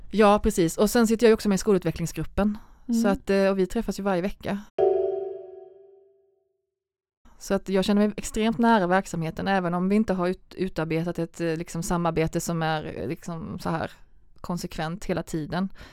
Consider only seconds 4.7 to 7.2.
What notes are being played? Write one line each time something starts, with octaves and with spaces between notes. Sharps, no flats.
F#4 G4 A4 D5 E5 F#5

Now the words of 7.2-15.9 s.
Så att jag känner mig extremt nära verksamheten även om vi inte har ut, utarbetat ett eh, liksom, samarbete som är eh, liksom, så här konsekvent hela tiden.